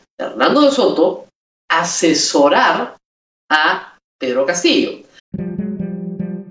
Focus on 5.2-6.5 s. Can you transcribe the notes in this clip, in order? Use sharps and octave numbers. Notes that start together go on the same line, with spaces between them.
F#3
F3 G3
F#3 G#3
F3 G3
F3 G3